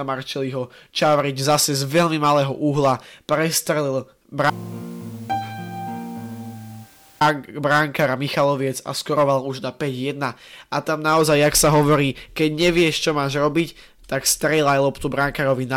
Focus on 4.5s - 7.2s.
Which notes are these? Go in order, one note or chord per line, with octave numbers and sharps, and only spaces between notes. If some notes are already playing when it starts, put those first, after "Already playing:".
Already playing: A2 F3
A#3
A2
A2 G5
F3
A#3
A2